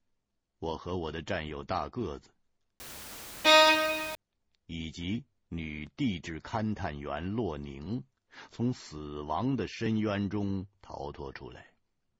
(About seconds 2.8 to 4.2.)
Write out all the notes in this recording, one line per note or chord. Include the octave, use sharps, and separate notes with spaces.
D#4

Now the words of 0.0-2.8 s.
我和我的战友大个子